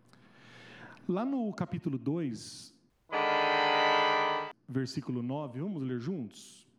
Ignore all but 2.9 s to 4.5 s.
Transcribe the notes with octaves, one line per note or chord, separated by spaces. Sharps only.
D3 D#3 G#3 D5 B5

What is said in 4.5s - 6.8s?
versículo 9, vamos ler juntos?